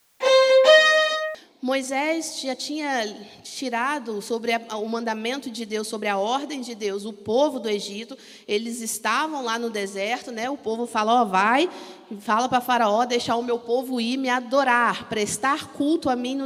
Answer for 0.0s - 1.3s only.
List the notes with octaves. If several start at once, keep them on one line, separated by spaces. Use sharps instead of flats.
C5
D#5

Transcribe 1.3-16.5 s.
Moisés já tinha tirado sobre a, o mandamento de Deus, sobre a ordem de Deus, o povo do Egito. Eles estavam lá no deserto, né? O povo falou: vai, fala para Faraó deixar o meu povo ir me adorar, prestar culto a mim no